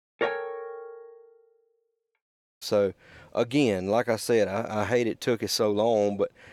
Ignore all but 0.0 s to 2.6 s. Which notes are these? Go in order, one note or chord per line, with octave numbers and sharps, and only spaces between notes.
A4 A#4 C#5 D#5 G5 G#5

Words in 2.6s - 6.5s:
So again, like I said, I, I hate it took us so long, but